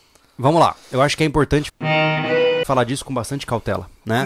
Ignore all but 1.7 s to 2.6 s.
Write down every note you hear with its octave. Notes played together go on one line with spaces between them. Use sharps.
D#3
B4